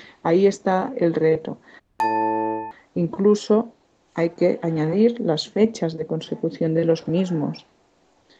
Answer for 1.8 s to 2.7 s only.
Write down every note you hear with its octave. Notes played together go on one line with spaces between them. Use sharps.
A2 A5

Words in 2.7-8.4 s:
Incluso hay que añadir las fechas de consecución de los mismos